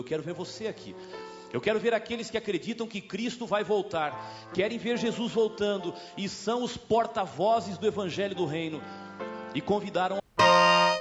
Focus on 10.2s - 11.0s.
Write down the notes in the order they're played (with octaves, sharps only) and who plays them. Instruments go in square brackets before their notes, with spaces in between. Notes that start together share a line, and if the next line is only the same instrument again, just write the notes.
[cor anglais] F3 [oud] C5 [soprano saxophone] D#5 [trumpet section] A#5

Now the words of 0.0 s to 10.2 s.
Eu quero ver você aqui. Eu quero ver aqueles que acreditam que Cristo vai voltar, querem ver Jesus voltando e são os porta-vozes do Evangelho do Reino. e convidaram